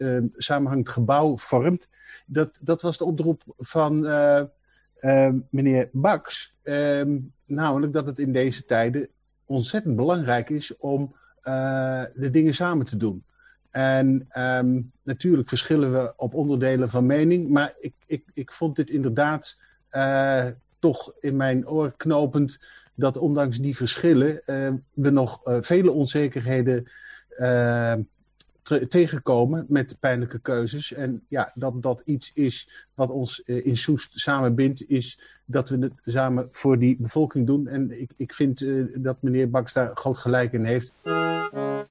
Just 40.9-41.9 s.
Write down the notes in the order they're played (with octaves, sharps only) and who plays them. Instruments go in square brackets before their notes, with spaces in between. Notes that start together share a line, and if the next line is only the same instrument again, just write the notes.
[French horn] E3 [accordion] G#4 F6
[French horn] C#3 [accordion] G#3